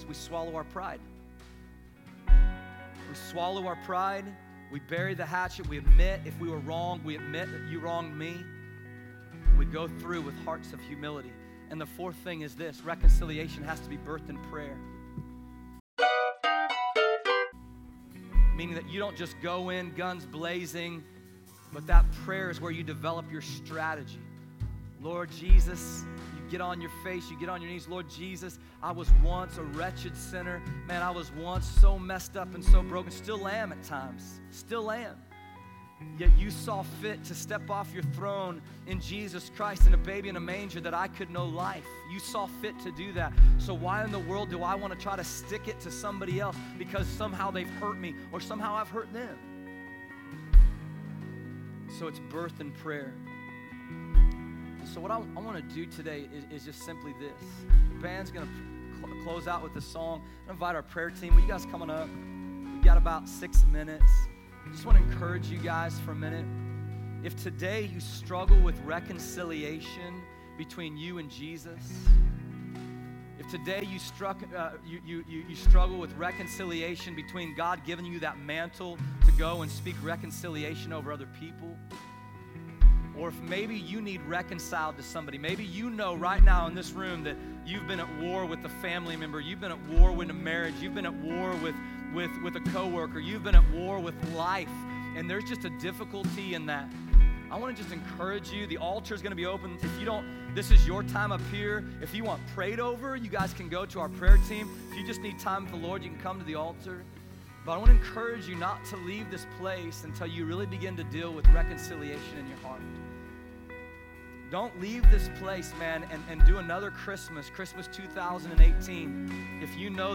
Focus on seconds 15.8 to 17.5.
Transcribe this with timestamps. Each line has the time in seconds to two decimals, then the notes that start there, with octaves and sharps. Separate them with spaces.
15.98 B4 D5 D#5 F#5
16.44 D#4 F5 G5
16.70 F#5 B5 E6
16.96 A4 D#5 F5
17.25 G4 B4 C6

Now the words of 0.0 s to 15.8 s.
We swallow our pride. We swallow our pride. We bury the hatchet. We admit if we were wrong. We admit that you wronged me. We go through with hearts of humility. And the fourth thing is this reconciliation has to be birthed in prayer.